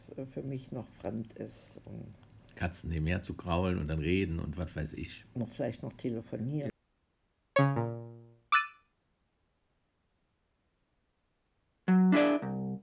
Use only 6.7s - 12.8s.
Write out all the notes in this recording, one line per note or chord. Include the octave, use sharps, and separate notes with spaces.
C#3 C#5
A#2
D6 E6 F#6 A6 D#7
F#3
D4 E4 G#4 D5
C2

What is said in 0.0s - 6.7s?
für mich noch fremd ist und Katzen nebenher zu kraulen und dann reden und was weiß ich. noch vielleicht noch telefonieren.